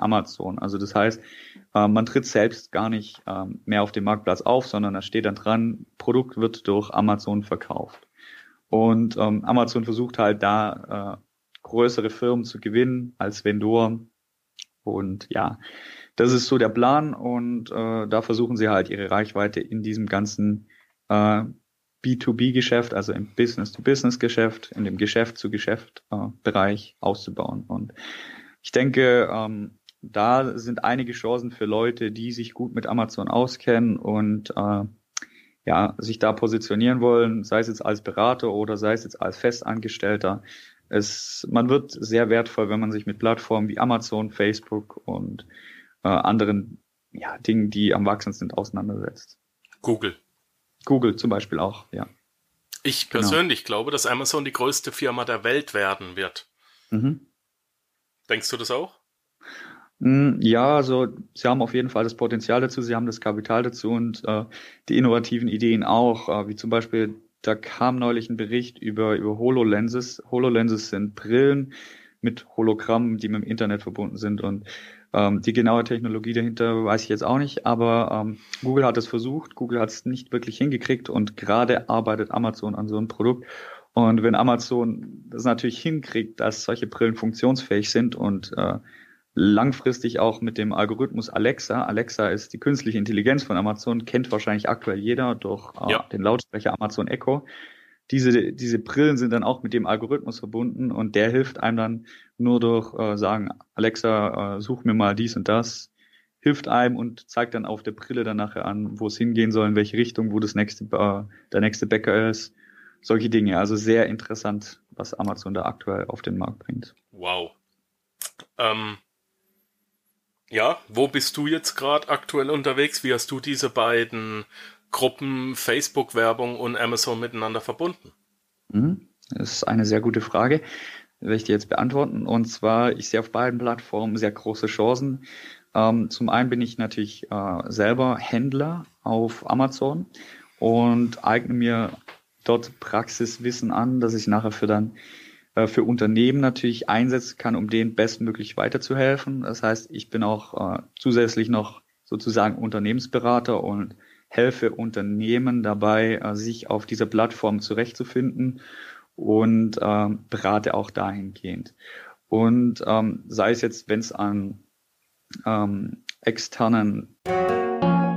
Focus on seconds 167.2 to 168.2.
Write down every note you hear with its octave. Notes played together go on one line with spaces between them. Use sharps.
F2 F#3 F#4
A#3
F3 C#4 C#5 G#5